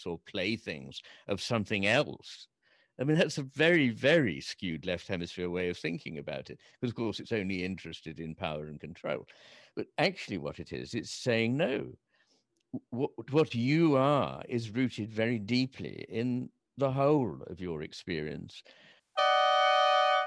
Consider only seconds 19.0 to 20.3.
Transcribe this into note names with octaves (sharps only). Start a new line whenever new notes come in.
D5 D#5 F#5